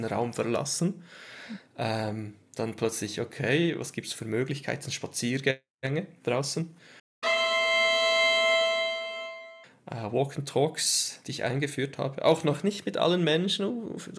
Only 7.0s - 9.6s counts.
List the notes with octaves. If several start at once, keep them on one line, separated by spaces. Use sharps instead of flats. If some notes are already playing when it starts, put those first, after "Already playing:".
E5 C6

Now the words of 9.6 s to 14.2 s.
Uh, Walk and Talks, die ich eingeführt habe. Auch noch nicht mit allen Menschen.